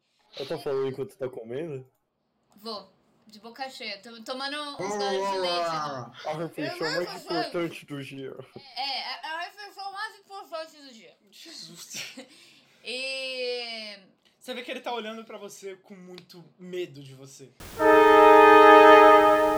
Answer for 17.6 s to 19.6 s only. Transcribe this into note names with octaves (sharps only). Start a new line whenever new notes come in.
D#4 G#4 A4 D#5